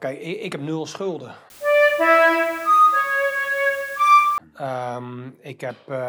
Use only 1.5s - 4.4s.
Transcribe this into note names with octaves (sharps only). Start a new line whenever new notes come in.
D5
E4
D#6
C#5
C#5
D6